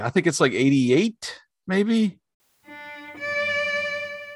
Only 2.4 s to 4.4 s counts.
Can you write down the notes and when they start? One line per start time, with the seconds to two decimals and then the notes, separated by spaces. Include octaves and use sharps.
2.66 D4
3.18 D5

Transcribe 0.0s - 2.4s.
I think it's like 88, maybe